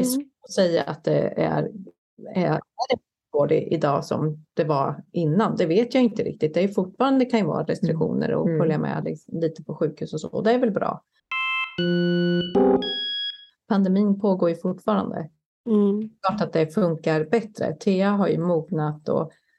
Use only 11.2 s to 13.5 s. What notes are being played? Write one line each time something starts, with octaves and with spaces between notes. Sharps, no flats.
C6 E6
F3 F#6
G3 B3 C4 G4 G#4
G#6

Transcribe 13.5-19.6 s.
Pandemin pågår ju fortfarande. Mm. klart att det funkar bättre. Thea har ju mognat och,